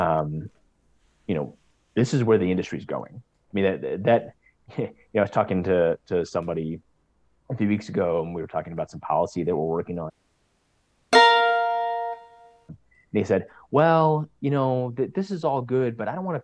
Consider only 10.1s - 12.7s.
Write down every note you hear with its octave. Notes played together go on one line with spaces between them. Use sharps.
A#4 F5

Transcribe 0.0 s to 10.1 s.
Um, you know, this is where the industry is going. I mean, that, that you know, I was talking to, to somebody a few weeks ago and we were talking about some policy that we're working on.